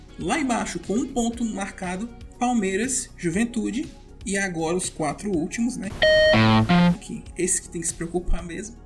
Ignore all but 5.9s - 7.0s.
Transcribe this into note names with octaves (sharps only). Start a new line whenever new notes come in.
D#5
A2
F3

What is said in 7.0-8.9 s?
Que esse que tem que se preocupar mesmo.